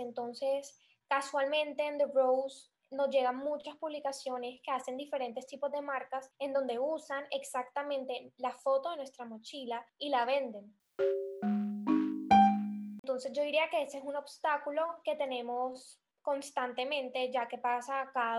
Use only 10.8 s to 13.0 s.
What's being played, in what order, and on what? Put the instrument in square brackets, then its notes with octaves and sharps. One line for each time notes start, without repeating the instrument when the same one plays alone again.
[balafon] G4 C#5
G#3
C4 D#4 G#4
[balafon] G#3 [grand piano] G5